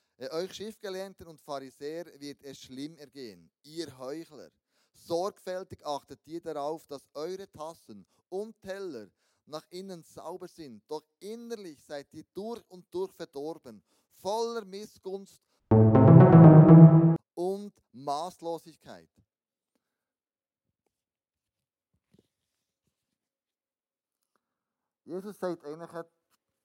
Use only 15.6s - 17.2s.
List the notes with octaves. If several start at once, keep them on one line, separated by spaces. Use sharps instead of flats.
A2
C3
E3
F#3
E3
D#3
E3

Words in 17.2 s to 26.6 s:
und Maßlosigkeit. Jesus sagt eigentlich,